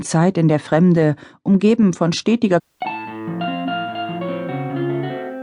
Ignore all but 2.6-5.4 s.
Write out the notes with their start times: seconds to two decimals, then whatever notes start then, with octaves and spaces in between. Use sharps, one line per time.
2.82 F#5
2.86 A2 A5
3.07 A2
3.27 F3
3.41 F5
3.48 C4
3.67 A2 F5
3.88 A2
3.95 F5
4.09 F3
4.21 C#5
4.29 C4
4.49 C#3 F#4
4.70 C#3
4.76 F4
4.89 A3
5.03 F#4
5.10 C4